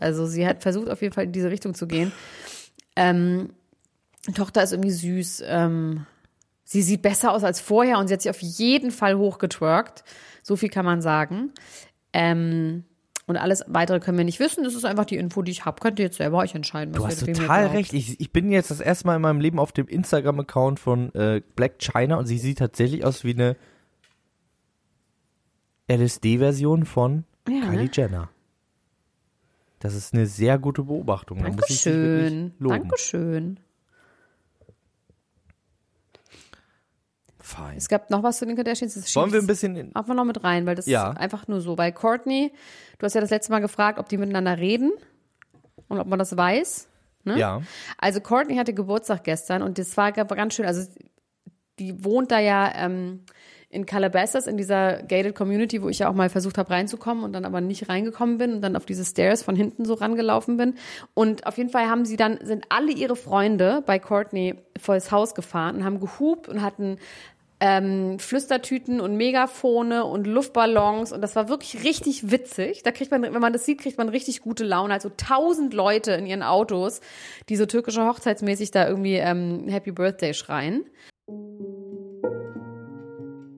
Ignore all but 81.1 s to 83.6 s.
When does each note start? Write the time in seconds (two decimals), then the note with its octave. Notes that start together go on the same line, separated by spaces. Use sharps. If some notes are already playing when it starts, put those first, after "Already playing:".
81.28 G#3
81.60 G3
81.92 G3
82.23 A#2 A#4
82.55 A#2
82.87 C#3
83.18 C#3